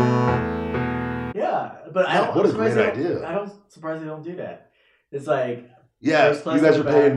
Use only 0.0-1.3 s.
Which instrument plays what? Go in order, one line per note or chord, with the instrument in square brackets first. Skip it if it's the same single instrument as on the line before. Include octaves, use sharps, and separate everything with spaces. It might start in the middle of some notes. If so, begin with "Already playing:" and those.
Already playing: [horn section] B2 [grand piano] A3
[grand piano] E2
B2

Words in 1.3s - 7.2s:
Yeah, but I Yeah, don't. what a I'm surprised great idea. I don't surprised they don't do that. It's like Yeah, you guys are paying back.